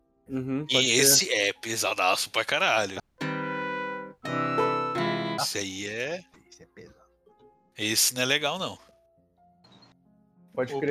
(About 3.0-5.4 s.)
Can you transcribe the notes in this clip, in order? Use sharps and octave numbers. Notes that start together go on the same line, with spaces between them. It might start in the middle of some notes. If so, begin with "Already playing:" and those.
D#3 G3 C4 B4
C3 E3 D4 D#5 E6
A4 B4
C3 E3 G#3 E4 F4